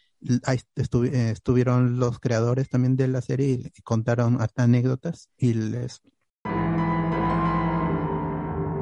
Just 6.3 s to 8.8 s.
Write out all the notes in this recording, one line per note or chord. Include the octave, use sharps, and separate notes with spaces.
A#1 G#2 E3 B5
B5
A#1 G#2 E3 B5
C6
B5
A#5
F1 D#2 D3
F1 D#2 D3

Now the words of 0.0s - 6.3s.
ahí eh, estuvieron los creadores también de la serie y, contaron hasta anécdotas y les,